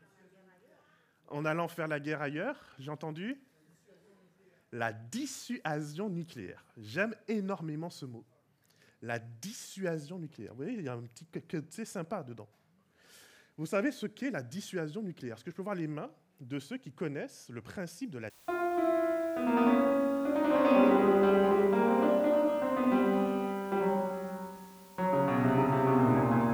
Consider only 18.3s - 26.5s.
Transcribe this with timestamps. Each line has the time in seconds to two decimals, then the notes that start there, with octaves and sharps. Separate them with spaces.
18.48 F4
18.78 E4
19.36 B3
19.47 A#3
19.57 B3
19.67 C#4
20.25 D4
20.36 D#4
20.44 D4
20.50 C4
20.55 C#4
20.65 B3
20.75 G3
20.83 G#3
20.91 G3
20.99 G#3
21.07 G3
21.15 G#3
21.23 G3
21.43 G#3
21.51 G3
21.58 G#3
21.73 A#3
21.88 C4
22.02 D4
22.24 D4
22.32 D#4
22.62 C4
22.77 B3
22.92 G3
23.72 G3
23.80 F#3
24.98 F#3
25.12 C#3
25.28 B2
25.43 C3
25.57 C#3
25.72 C3
25.87 B2
25.97 A#2
26.07 G#2
26.17 A#2
26.31 A#2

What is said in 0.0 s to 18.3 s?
En allant faire la guerre ailleurs, j'ai entendu La dissuasion nucléaire. J'aime énormément ce mot. La dissuasion nucléaire. Vous voyez, il y a un petit côté sympa dedans. Vous savez ce qu'est la dissuasion nucléaire? Est-ce que je peux voir les mains de ceux qui connaissent le principe de la